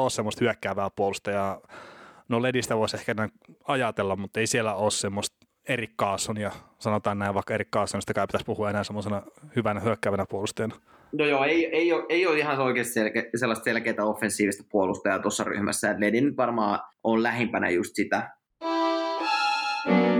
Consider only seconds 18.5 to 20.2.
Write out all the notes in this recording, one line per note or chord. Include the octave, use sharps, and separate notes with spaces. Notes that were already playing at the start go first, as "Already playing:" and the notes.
E4 G4
G#5 A5 E6 F6
F#3 A#3 B3 C#4 D4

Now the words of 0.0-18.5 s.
ole semmoista hyökkäävää puolustajaa, No Ledistä voisi ehkä ajatella, mutta ei siellä ole semmoista Erik ja sanotaan näin, vaikka Erik Carlsonista kai pitäisi puhua enää semmoisena hyvänä hyökkäävänä puolustajana. No joo, ei, ei, ole, ei ole ihan oikeasti selke, sellaista selkeää offensiivista puolustajaa tuossa ryhmässä, että Ledin varmaan on lähimpänä just sitä,